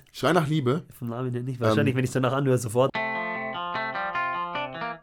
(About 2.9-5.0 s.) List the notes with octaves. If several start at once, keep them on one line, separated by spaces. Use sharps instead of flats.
C3 A3
F3
C3
F3
C3 A3
F3 G3
C3 F4
F3
C3 D4
E3
A#3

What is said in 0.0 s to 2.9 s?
Schrei nach Liebe. Vom Namen her nicht. Wahrscheinlich, wenn ich es danach anhöre, sofort.